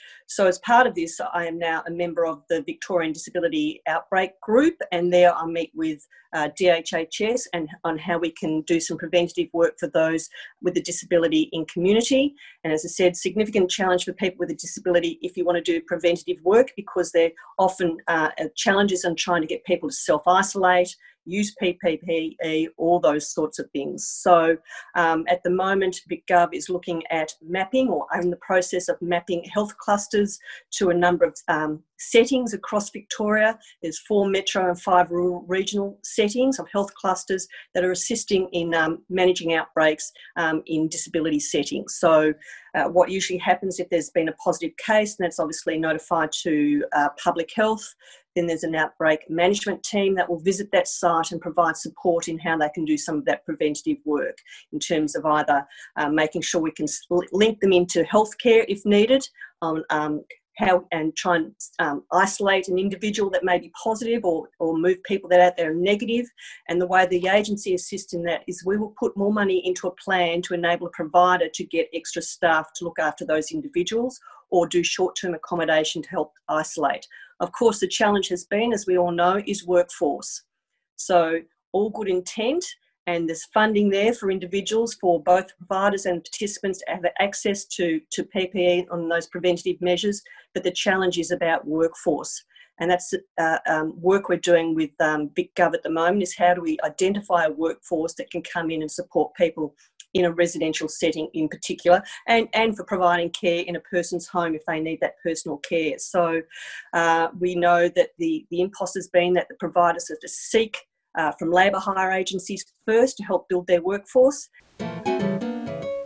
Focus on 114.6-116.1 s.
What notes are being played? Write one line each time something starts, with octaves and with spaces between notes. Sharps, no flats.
A#2 E3 F3 A3 A#3
A3 C4 F#4 G#5
C#3 E3 F3 G3 A4
A#3 B3 D4
C#3 E3
C#5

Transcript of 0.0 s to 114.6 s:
So, as part of this, I am now a member of the Victorian Disability Outbreak Group, and there I meet with uh, DHHS and on how we can do some preventative work for those with a disability in community. And as I said, significant challenge for people with a disability if you want to do preventative work because there often uh, challenges in trying to get people to self isolate use PPE, all those sorts of things. So um, at the moment, VicGov is looking at mapping or in the process of mapping health clusters to a number of um, settings across Victoria. There's four metro and five rural regional settings of health clusters that are assisting in um, managing outbreaks um, in disability settings. So, uh, what usually happens if there's been a positive case, and that's obviously notified to uh, public health. Then there's an outbreak management team that will visit that site and provide support in how they can do some of that preventative work in terms of either uh, making sure we can link them into healthcare if needed, on um, how and try and um, isolate an individual that may be positive or, or move people that out there are negative. And the way the agency assists in that is we will put more money into a plan to enable a provider to get extra staff to look after those individuals or do short term accommodation to help isolate. Of course, the challenge has been, as we all know, is workforce. So, all good intent, and there's funding there for individuals, for both providers and participants to have access to, to PPE on those preventative measures. But the challenge is about workforce. And that's uh, um, work we're doing with um, VicGov at the moment is how do we identify a workforce that can come in and support people in a residential setting in particular, and, and for providing care in a person's home if they need that personal care. So uh, we know that the, the impulse has been that the providers have to seek uh, from labour hire agencies first to help build their workforce.